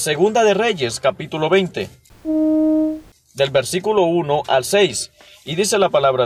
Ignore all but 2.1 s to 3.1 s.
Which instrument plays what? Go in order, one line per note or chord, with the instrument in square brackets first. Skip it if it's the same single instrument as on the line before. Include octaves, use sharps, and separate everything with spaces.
[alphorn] D#4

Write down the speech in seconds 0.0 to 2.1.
Segunda de Reyes, capítulo 20,